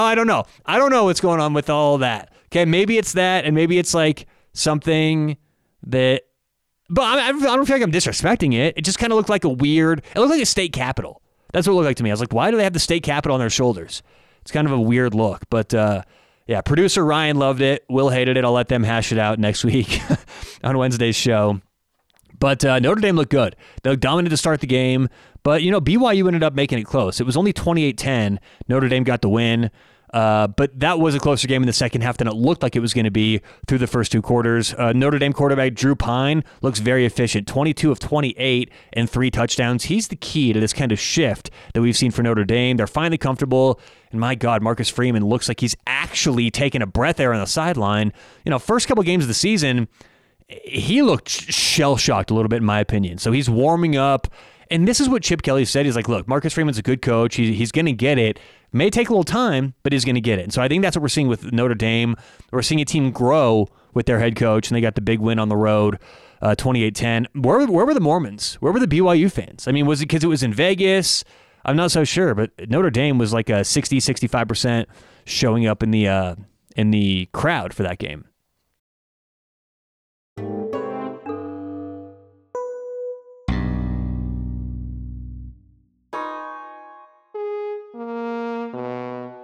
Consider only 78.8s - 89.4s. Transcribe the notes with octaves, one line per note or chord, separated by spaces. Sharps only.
G#2 G3 A3 A#3 G4
G#2 C3 G#3 C4 B4 C#5
G2 D4 A4
B4
B1 G2
D#4 F4 B4 D#5 G#5 C6 C#6
G#4
A#3
B2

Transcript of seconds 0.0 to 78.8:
I don't know. I don't know what's going on with all that. Okay, maybe it's that, and maybe it's like something that. But I, I don't feel like I'm disrespecting it. It just kind of looked like a weird. It looked like a state capital. That's what it looked like to me. I was like, why do they have the state capital on their shoulders? It's kind of a weird look, but. uh yeah, producer Ryan loved it. Will hated it. I'll let them hash it out next week on Wednesday's show. But uh, Notre Dame looked good. They looked dominant to start the game. But, you know, BYU ended up making it close. It was only 28 10. Notre Dame got the win. Uh, but that was a closer game in the second half than it looked like it was going to be through the first two quarters. Uh, Notre Dame quarterback Drew Pyne looks very efficient 22 of 28 and three touchdowns. He's the key to this kind of shift that we've seen for Notre Dame. They're finally comfortable. And my God, Marcus Freeman looks like he's actually taking a breath there on the sideline. You know, first couple games of the season, he looked shell shocked a little bit, in my opinion. So he's warming up. And this is what Chip Kelly said. He's like, look, Marcus Freeman's a good coach. He, he's going to get it. May take a little time, but he's going to get it. And so I think that's what we're seeing with Notre Dame. We're seeing a team grow with their head coach, and they got the big win on the road, uh, 28-10. Where, where were the Mormons? Where were the BYU fans? I mean, was it because it was in Vegas? I'm not so sure, but Notre Dame was like a 60, 65% showing up in the uh, in the crowd for that game.